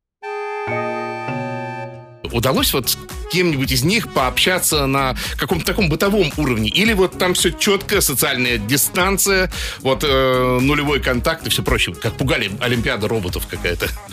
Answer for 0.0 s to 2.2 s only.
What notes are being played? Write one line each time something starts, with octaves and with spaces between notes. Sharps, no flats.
G#4 G5 A5
A#2 D#5 C#7
B2 C#5 E7